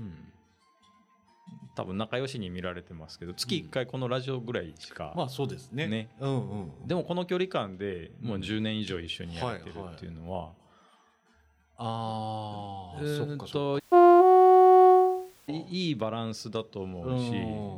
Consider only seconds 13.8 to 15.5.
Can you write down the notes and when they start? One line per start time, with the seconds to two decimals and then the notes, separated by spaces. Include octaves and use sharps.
13.92 F4
14.21 F#4